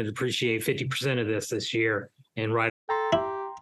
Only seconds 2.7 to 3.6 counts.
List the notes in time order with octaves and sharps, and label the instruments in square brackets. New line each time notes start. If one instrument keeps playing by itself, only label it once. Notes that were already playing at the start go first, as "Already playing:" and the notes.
[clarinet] A4 [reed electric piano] G5 A#5 C6
[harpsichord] E4 [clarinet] G4